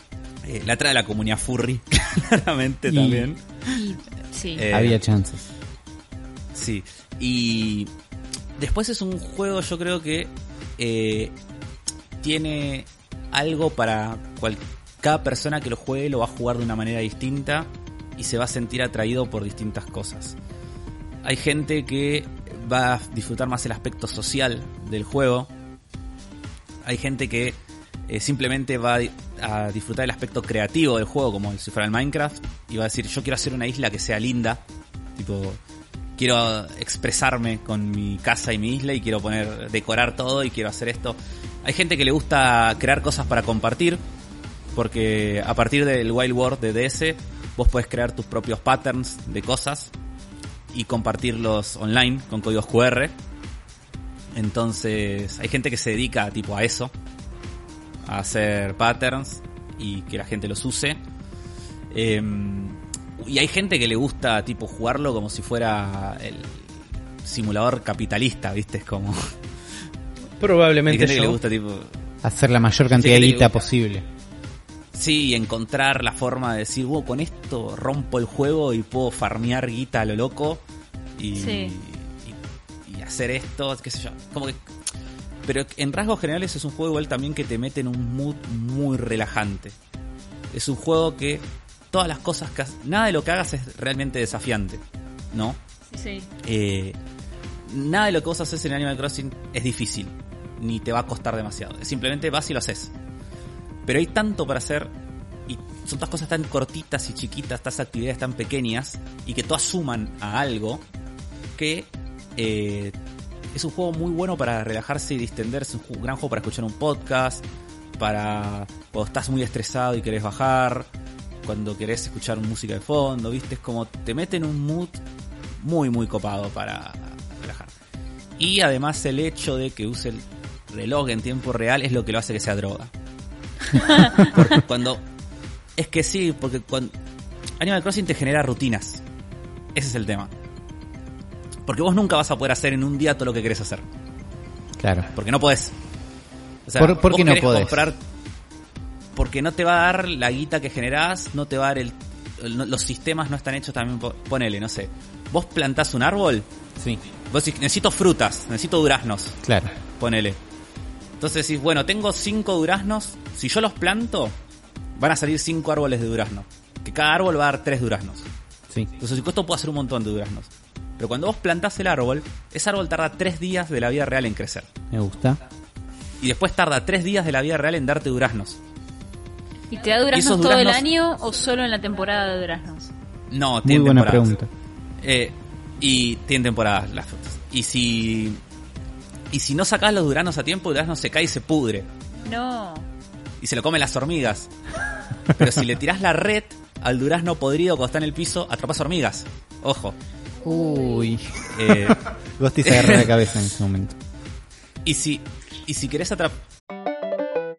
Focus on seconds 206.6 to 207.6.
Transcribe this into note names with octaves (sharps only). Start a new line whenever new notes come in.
G3 F#5
D4 F#5
G3 E5
D5
D4 C5
E3 B4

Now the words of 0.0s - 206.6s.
Eh, le atrae a la comunidad furry, claramente también. sí. Eh, Había chances. Sí. Y después es un juego, yo creo que eh, tiene algo para cual, cada persona que lo juegue lo va a jugar de una manera distinta y se va a sentir atraído por distintas cosas. Hay gente que va a disfrutar más el aspecto social del juego. Hay gente que eh, simplemente va a disfrutar el aspecto creativo del juego, como si fuera el Minecraft, y va a decir, yo quiero hacer una isla que sea linda, tipo, quiero expresarme con mi casa y mi isla y quiero poner, decorar todo y quiero hacer esto. Hay gente que le gusta crear cosas para compartir, porque a partir del Wild World de DS vos puedes crear tus propios patterns de cosas y compartirlos online con códigos QR. Entonces hay gente que se dedica tipo a eso, a hacer patterns y que la gente los use. Em, y hay gente que le gusta tipo jugarlo como si fuera el simulador capitalista, ¿viste? Es como... Probablemente le gusta tipo... Hacer la mayor cantidad de guita posible. Sí, encontrar la forma de decir, wow, con esto rompo el juego y puedo farmear guita a lo loco y, y, hacer esto, qué sé yo. Como que, pero en rasgos generales es un juego igual también que te mete en un mood muy relajante. Es un juego que todas las cosas que nada de lo que hagas es realmente desafiante, ¿no? Sí. Eh, nada de lo que vos haces en Animal Crossing es difícil, ni te va a costar demasiado. Simplemente vas y lo haces. Pero hay tanto para hacer y son todas cosas tan cortitas y chiquitas, estas actividades tan pequeñas y que todas suman a algo que eh, es un juego muy bueno para relajarse y distenderse, un gran juego para escuchar un podcast, para cuando estás muy estresado y querés bajar, cuando querés escuchar música de fondo, ¿viste? Es como te mete en un mood muy muy copado para relajar. Y además el hecho de que use el reloj en tiempo real es lo que lo hace que sea droga. porque cuando. Es que sí, porque cuando. Animal Crossing te genera rutinas. Ese es el tema. Porque vos nunca vas a poder hacer en un día todo lo que querés hacer. Claro. Porque no podés. O sea, ¿Por, qué no podés? Comprar porque no te va a dar la guita que generás, no te va a dar el, los sistemas no están hechos también, ponele, no sé. Vos plantás un árbol, sí. Vos decís, necesito frutas, necesito duraznos. Claro. Ponele. Entonces decís, bueno, tengo cinco duraznos, si yo los planto, van a salir cinco árboles de durazno. Que cada árbol va a dar tres duraznos. Sí. Entonces, esto puedo hacer un montón de duraznos. Pero cuando vos plantás el árbol, ese árbol tarda tres días de la vida real en crecer. Me gusta. Y después tarda tres días de la vida real en darte duraznos. ¿Y te da duraznos todo el año o solo en la temporada de duraznos? No, tiene Muy buena pregunta. Eh, y tiene temporadas las frutas. Y si y si no sacas los duranos a tiempo, el durazno se cae y se pudre. No. Y se lo comen las hormigas. Pero si le tirás la red al durazno podrido cuando está en el piso, atrapas hormigas. Ojo. Uy. Eh, se agarra la cabeza en ese momento. Y si, y si querés atrapar.